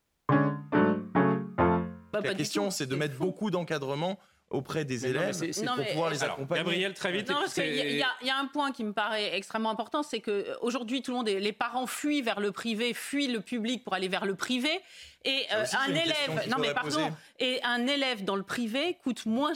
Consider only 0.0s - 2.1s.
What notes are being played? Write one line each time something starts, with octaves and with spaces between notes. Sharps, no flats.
D3 G#3 C#4
G#2 F#3 A3 D4
C#3 F#3 A3 C#4 G#4
F2 F3 A3 F4 A4